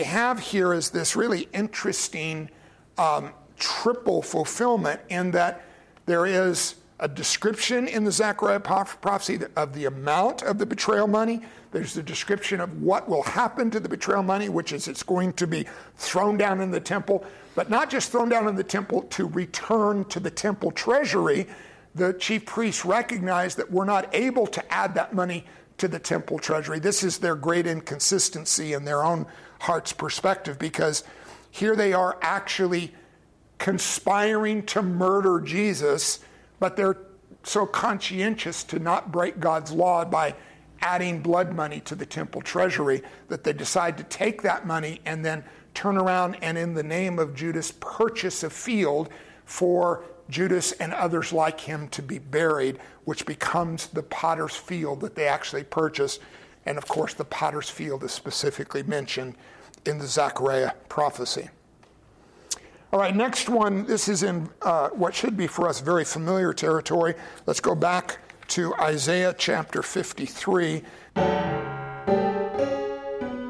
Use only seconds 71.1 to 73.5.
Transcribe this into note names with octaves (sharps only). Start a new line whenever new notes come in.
E2 F#3 A4 F#5
C#2
G3 A3 G4 G#4
C#4 G#4
B3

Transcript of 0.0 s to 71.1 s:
have here is this really interesting um, triple fulfillment in that there is a description in the Zechariah prophecy of the amount of the betrayal money. There's a description of what will happen to the betrayal money, which is it's going to be thrown down in the temple, but not just thrown down in the temple to return to the temple treasury. The chief priests recognize that we're not able to add that money to the temple treasury. This is their great inconsistency in their own heart's perspective because here they are actually conspiring to murder Jesus but they're so conscientious to not break God's law by adding blood money to the temple treasury that they decide to take that money and then turn around and, in the name of Judas, purchase a field for Judas and others like him to be buried, which becomes the potter's field that they actually purchase. And of course, the potter's field is specifically mentioned in the Zechariah prophecy. All right, next one. This is in uh, what should be for us very familiar territory. Let's go back to Isaiah chapter 53.